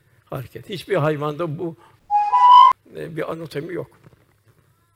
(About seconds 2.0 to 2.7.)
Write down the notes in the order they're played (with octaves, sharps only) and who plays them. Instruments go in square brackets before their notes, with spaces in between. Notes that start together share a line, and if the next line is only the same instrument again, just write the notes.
[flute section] G#5
B5
C6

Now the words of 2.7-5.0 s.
e, bir anatomi yok.